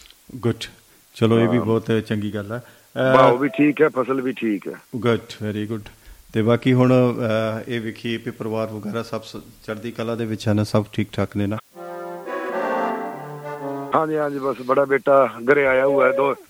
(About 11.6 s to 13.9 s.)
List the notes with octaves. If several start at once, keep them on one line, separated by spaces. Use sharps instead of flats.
F3 G3
B3 C4 E4 F#4 B4 C#5
F#3 A3 A#3 C4 D4 G4
D3
D3 D4
C#3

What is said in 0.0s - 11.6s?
ਗੁੱਡ ਚਲੋ ਇਹ ਵੀ ਹਾਂ। ਬਹੁਤ ਚੰਗੀ ਗੱਲ ਭਾਅ ਵੀ ਠੀਕ ਹੈ ਫਸਲ ਵੀ ਠੀਕ ਹੈ। ਗੁੱਡ ਵੈਰੀ ਗੁੱਡ ਤੇ ਬਾਕੀ ਹੁਣ ਇਹ ਵਿਖੀ ਵੀ ਪਰਿਵਾਰ ਵਗੈਰਾ ਸਭ ਚੜ੍ਹਦੀ ਕਲਾ ਦੇ ਵਿੱਚ ਹਨ ਸਭ ਠੀਕ ਠਾਕ ਨੇ ਨਾ?